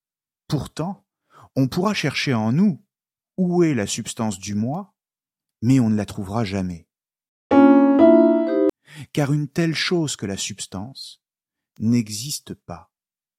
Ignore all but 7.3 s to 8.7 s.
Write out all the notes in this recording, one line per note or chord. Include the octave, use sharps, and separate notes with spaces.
A#3 C#4 D4 F4
A#3 D4 E4 F4
D#4 G4 C5